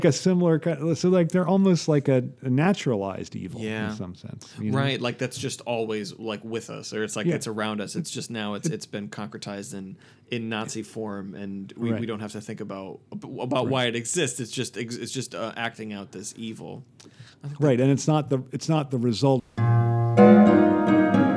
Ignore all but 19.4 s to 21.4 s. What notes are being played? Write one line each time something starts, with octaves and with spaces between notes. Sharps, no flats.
A#2
G#3 F4 B4 D5 F5 F#5
A#3 D#4 F4
A#3 D#4
A#3 C4 C#4